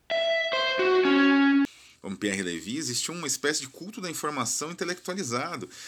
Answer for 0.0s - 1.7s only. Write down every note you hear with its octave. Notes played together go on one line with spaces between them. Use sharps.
E5
C5
F#4
C#4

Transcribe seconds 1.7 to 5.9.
como Pierre Levy, existia uma espécie de culto da informação intelectualizado,